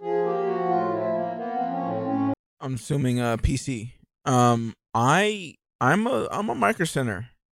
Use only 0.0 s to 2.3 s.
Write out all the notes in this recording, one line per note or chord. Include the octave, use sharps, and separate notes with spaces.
F3 G#4
A#3 G4
F3 F#4
A2 F4
F3 E4
A#3
A#3 B3
C4
F3
C#4
A2
C4
A2 C#4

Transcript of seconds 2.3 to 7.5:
I'm assuming a PC. Um, I I'm a I'm a Micro Center